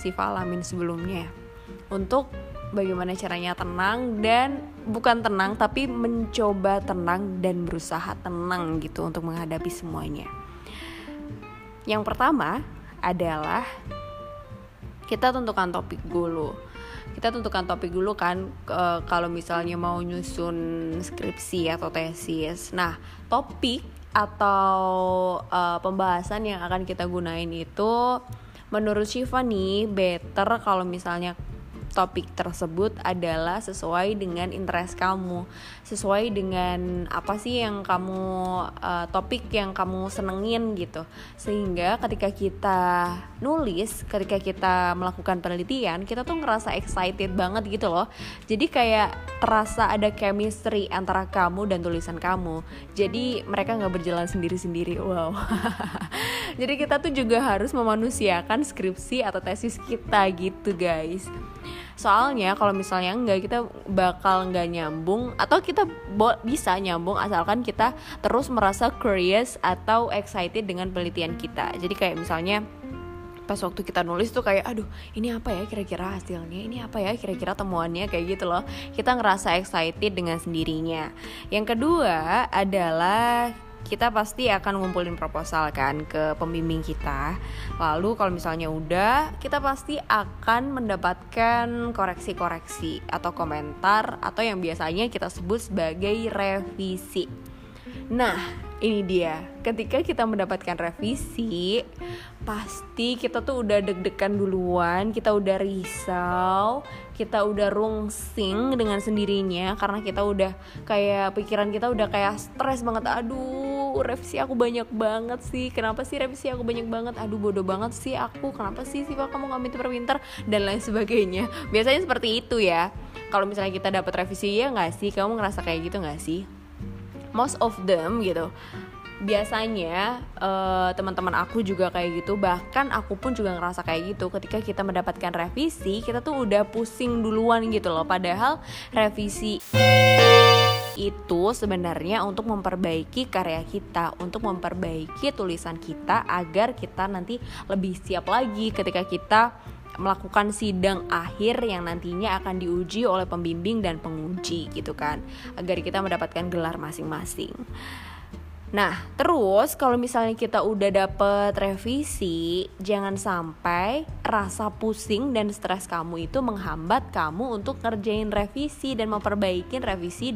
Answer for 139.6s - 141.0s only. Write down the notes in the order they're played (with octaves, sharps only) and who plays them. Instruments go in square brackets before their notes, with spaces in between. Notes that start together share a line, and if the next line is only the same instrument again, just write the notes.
[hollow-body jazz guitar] A2 [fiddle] C5 F#5
[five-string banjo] A#4 [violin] D5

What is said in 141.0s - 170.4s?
itu sebenarnya untuk memperbaiki karya kita untuk memperbaiki tulisan kita agar kita nanti lebih siap lagi ketika kita melakukan sidang akhir yang nantinya akan diuji oleh pembimbing dan penguji gitu kan. Agar kita mendapatkan gelar masing-masing. Nah, terus kalau misalnya kita udah dapet revisi, jangan sampai rasa pusing dan stres kamu itu menghambat kamu untuk ngerjain revisi dan memperbaiki revisi